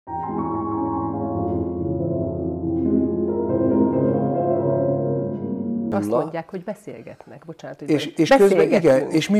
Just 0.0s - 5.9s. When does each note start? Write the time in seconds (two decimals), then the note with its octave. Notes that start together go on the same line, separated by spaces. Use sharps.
0.07 E2 G5 A#5
0.23 G#5 C6
0.28 G#3
0.38 A#5 C#6
0.49 E3
0.55 G#5 C6
0.71 C#4 A#5 C#6
0.88 A#5
0.92 E2 G#5 C6
1.13 G#3 C#5 F5
1.35 F2
1.57 E3
1.79 C#3
1.99 F2 C5 E5
2.21 F2
2.42 E3
2.64 C3
2.85 G#3
3.06 F3
3.28 E4 A#4
3.49 C3 C5
3.70 G#3 A#4
3.92 C#3 C5
4.13 G#3 C#5 F5
4.35 F3 C5 E5
4.50 E5
4.56 C#3 A#4 C#5
4.70 C5
4.78 C#3 A#4
4.99 G#3 A#4
5.20 G2
5.42 A#3
5.63 E3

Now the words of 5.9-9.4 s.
És azt mondják, hogy beszélgetnek, bocsánat, hogy és, és közben, igen, és mi